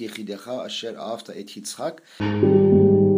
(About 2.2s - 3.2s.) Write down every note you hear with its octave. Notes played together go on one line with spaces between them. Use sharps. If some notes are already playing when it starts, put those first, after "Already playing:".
Already playing: G#2
D#3 G3
G#2